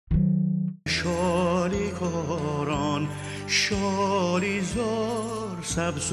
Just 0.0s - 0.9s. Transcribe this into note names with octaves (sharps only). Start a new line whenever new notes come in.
D#3 F#3